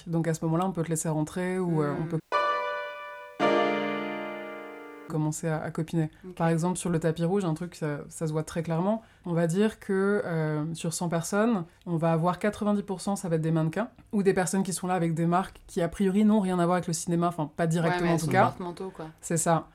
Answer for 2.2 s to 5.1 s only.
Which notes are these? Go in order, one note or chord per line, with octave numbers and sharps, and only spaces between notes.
B4 D5 D6
D3 G#3 F4 A#4 D5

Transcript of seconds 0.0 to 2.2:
Donc à ce moment-là, on peut te laisser rentrer ou euh, on peut mm.